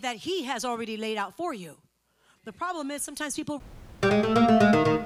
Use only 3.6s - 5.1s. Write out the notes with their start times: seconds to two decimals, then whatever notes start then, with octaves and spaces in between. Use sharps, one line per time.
4.03 G3
4.11 G#3
4.23 A3
4.36 A#3
4.48 A3
4.60 G#3
4.73 D#3
4.85 D#3